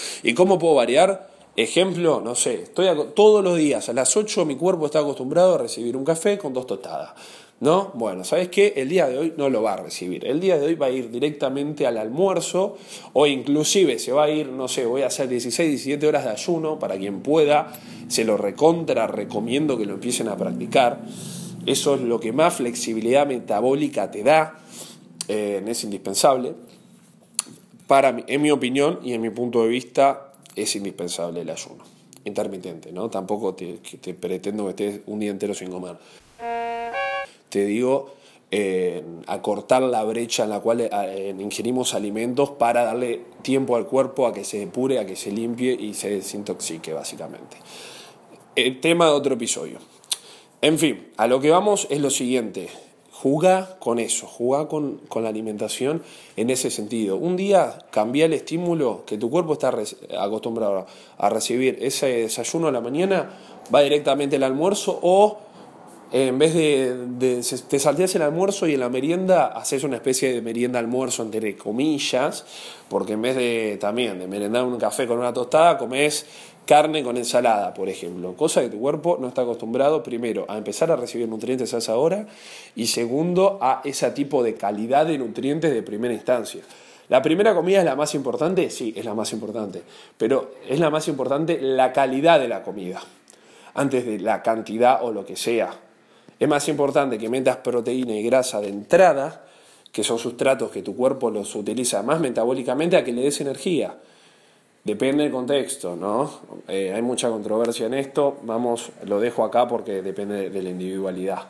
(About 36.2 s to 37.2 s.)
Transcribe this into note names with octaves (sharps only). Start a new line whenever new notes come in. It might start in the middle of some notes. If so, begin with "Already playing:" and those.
A#3
C#5 G5